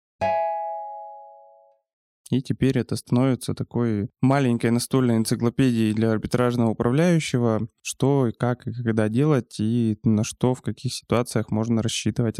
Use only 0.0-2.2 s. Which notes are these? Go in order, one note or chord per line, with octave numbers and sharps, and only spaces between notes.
C#5 E5 G#5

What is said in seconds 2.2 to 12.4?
И теперь это становится такой маленькой настольной энциклопедией для арбитражного управляющего, что и как и когда делать, и на что в каких ситуациях можно рассчитывать